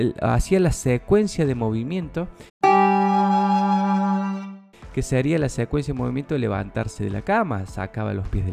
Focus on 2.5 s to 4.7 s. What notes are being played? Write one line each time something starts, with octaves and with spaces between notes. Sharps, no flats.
G3 G4 G#5